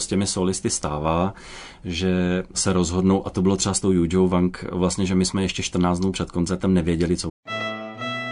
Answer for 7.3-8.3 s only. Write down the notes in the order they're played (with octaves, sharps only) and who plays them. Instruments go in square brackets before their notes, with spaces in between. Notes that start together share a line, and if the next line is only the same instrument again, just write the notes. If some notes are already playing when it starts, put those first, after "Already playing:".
[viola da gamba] A2 [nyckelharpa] E5
[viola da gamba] B2 [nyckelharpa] E5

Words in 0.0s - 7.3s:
s těmi solisty stává, že se rozhodnou, a to bylo třeba s tou Yu Wang, vlastně, že my jsme ještě 14 dnů před koncertem nevěděli, co